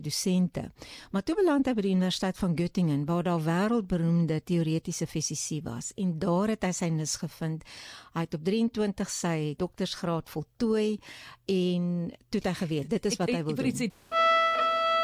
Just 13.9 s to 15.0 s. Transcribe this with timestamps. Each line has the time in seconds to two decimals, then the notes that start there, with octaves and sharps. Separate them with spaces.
14.13 E5
14.56 E5